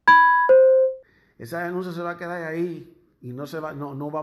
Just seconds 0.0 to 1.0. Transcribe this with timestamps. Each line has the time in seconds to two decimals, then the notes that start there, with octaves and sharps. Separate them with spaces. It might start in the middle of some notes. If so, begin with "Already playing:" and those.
0.08 B5 G#6
0.49 C5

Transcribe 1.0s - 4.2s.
esa denuncia se va a quedar ahí y no, se va, no, no va a